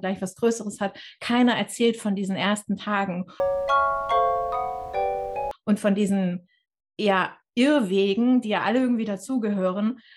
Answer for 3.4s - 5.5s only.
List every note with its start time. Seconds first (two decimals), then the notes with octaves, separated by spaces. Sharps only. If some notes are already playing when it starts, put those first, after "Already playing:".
Already playing: C#5 F#5 A#5 D6
3.68 E5 G#5 C#6 F6
4.09 A4 C5 F5 A#5 C#6
4.52 F#5 B5 D#6
4.93 G4 B4 D5 G5
5.35 C#5 E5 G#5